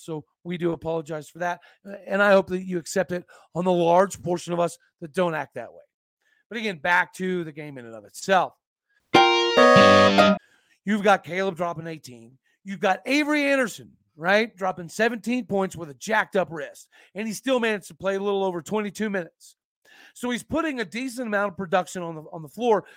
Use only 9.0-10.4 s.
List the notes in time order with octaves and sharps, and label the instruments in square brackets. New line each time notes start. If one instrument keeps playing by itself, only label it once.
[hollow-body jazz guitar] F4 G5 [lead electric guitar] A#4
[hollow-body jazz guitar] B3 [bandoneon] C#5 D#5
[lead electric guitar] G3 D4
[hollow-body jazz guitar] D#5 F5